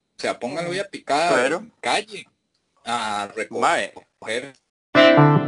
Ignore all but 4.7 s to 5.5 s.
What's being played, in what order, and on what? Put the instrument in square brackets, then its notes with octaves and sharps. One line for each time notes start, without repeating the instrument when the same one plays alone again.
[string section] C4 E4 [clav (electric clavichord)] D4
[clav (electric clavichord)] D3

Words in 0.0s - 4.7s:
O sea, pónganlo a picar en calle, a recoger